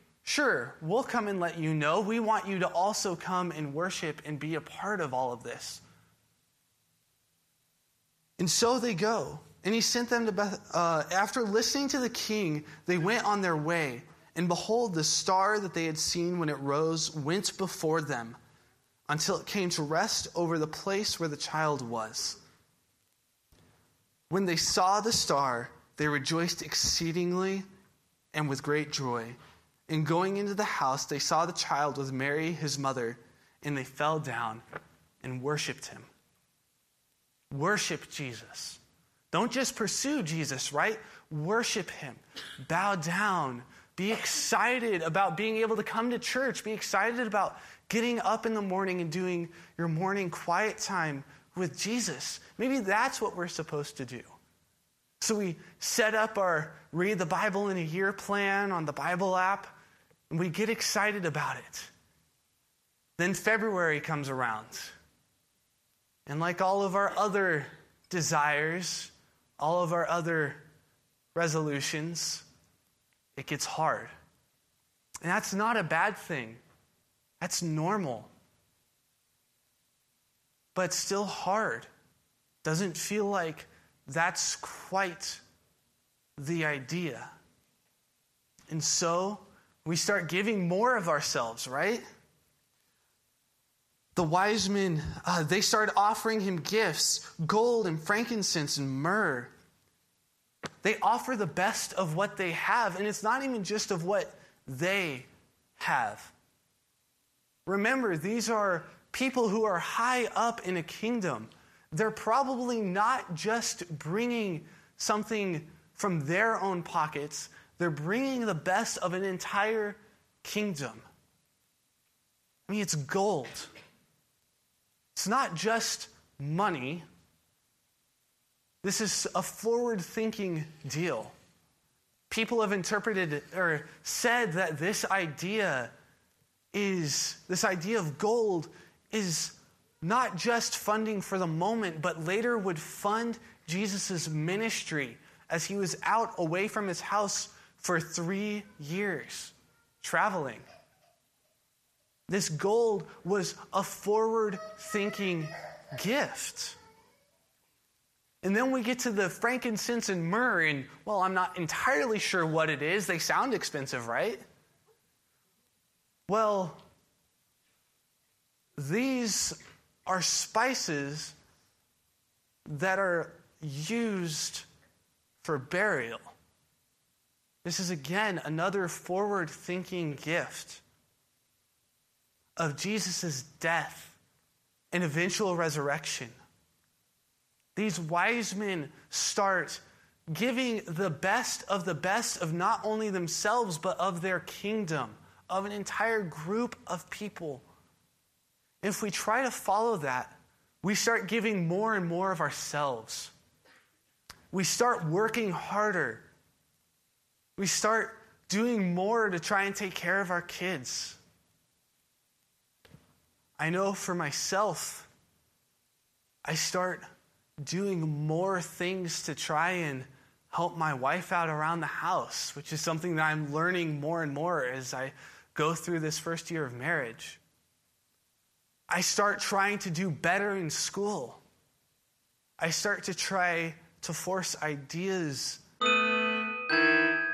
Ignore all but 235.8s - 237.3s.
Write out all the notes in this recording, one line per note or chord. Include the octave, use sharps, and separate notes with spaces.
A3 B3 D#6 D#7
D#3 E3 E4 G6 G#6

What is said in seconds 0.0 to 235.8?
sure, we'll come and let you know. We want you to also come and worship and be a part of all of this. And so they go. And he sent them to Beth. Uh, after listening to the king, they went on their way. And behold, the star that they had seen when it rose went before them until it came to rest over the place where the child was. When they saw the star, they rejoiced exceedingly and with great joy. And going into the house, they saw the child with Mary, his mother, and they fell down and worshiped him. Worship Jesus. Don't just pursue Jesus, right? Worship him. Bow down. Be excited about being able to come to church. Be excited about getting up in the morning and doing your morning quiet time with Jesus. Maybe that's what we're supposed to do. So we set up our read the Bible in a year plan on the Bible app, and we get excited about it. Then February comes around. And like all of our other desires, all of our other resolutions, it gets hard. And that's not a bad thing, that's normal. But still hard. Doesn't feel like that's quite the idea. And so we start giving more of ourselves, right? The wise men, uh, they started offering him gifts gold and frankincense and myrrh. They offer the best of what they have, and it's not even just of what they have. Remember, these are people who are high up in a kingdom. They're probably not just bringing something from their own pockets, they're bringing the best of an entire kingdom. I mean, it's gold. It's not just money. This is a forward thinking deal. People have interpreted or said that this idea is, this idea of gold is not just funding for the moment, but later would fund Jesus' ministry as he was out away from his house for three years, traveling. This gold was a forward thinking gift. And then we get to the frankincense and myrrh, and well, I'm not entirely sure what it is. They sound expensive, right? Well, these are spices that are used for burial. This is again another forward thinking gift of Jesus' death and eventual resurrection. These wise men start giving the best of the best of not only themselves, but of their kingdom, of an entire group of people. If we try to follow that, we start giving more and more of ourselves. We start working harder. We start doing more to try and take care of our kids. I know for myself, I start doing more things to try and help my wife out around the house, which is something that I'm learning more and more as I go through this first year of marriage. I start trying to do better in school. I start to try to force ideas